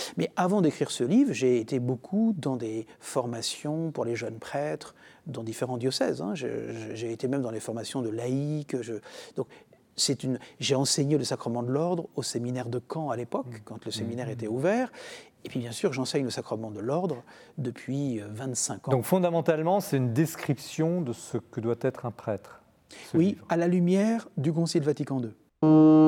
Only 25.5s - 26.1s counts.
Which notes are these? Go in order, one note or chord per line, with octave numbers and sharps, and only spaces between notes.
D#3